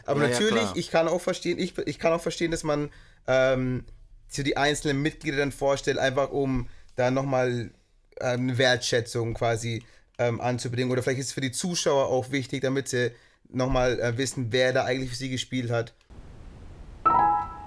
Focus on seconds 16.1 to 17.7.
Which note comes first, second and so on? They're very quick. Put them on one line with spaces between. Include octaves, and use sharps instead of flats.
E6 A#5 B5 G#5